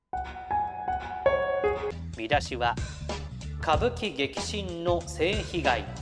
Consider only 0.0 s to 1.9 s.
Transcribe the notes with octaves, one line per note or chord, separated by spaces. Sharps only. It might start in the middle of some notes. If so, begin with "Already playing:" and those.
F#5
G#5
F#5
C#5
G#4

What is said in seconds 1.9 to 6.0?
見出しは歌舞伎激震の性被害。